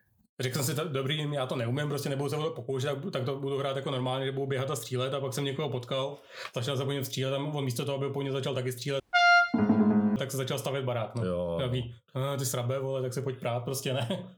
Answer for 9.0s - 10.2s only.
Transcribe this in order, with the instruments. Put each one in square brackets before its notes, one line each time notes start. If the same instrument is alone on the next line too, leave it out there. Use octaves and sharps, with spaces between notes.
[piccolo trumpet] F5
[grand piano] A2
G#2
A2
G#2
G#2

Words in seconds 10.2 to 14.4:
tak se začal stavět barák. No. Jo. Takový, "Ah, ty srabe, vole, tak se pojď prát, prostě ne.